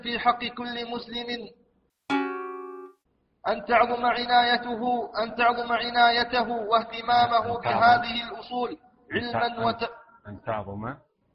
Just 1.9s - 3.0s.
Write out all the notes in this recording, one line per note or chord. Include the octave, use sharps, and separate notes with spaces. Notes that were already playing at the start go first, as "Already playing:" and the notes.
C#4 F#4 G4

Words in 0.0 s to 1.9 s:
في حق كل مسلم